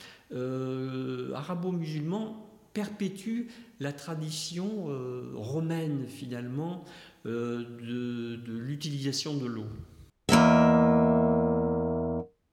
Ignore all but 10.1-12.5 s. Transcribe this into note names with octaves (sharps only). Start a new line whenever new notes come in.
E2 A#3 D#5 E5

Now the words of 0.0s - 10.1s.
euh, arabo-musulmans perpétuent la tradition euh, romaine finalement euh, de, l'utilisation de l'eau.